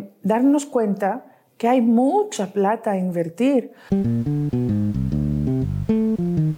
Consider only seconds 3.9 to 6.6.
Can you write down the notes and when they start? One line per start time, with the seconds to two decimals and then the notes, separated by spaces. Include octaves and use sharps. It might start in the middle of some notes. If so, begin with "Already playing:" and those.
3.92 G3
4.04 A#2
4.26 D3
4.53 B2
4.69 G#2
4.94 C2
5.12 D2
5.47 C3
5.62 G1
5.89 A3
6.18 F3
6.37 D#3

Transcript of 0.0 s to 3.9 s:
darnos cuenta que hay mucha plata a invertir,